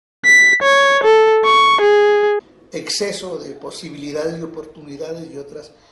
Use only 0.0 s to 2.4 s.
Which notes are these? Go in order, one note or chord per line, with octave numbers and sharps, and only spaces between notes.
B6
C#5
A4
C#6
G#4